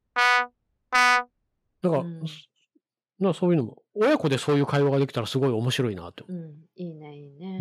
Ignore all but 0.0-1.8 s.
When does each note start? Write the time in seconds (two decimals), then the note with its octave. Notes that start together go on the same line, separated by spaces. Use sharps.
0.17 B3
0.93 B3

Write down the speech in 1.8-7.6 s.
だから、うんなそういうのも、親子でそういう会話ができたらすごい面白いなって思うん、いいね、いいね。